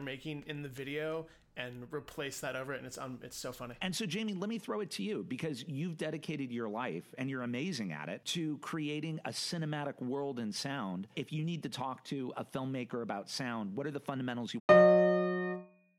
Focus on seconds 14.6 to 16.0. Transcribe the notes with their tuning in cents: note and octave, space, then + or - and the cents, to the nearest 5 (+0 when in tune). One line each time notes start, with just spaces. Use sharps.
F#3 -30 D#5 -35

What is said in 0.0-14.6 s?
making in the video and replace that over it, and it's um, it's so funny. And so, Jamie, let me throw it to you because you've dedicated your life and you're amazing at it to creating a cinematic world in sound. If you need to talk to a filmmaker about sound, what are the fundamentals you